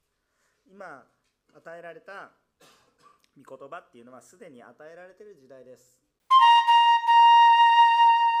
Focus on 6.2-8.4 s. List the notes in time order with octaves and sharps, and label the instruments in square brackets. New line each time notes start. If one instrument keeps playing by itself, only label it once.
[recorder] C6
A#5
A#5
A#5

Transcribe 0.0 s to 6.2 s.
今与えられた御言葉っていうのはすでに与えられてる時代です。